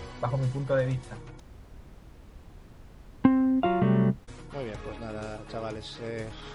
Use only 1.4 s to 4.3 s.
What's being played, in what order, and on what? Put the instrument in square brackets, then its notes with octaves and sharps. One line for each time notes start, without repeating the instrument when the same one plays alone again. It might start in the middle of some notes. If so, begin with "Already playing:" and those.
[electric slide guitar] C4
F#3 F4 F5
C3 F#3 G3 A3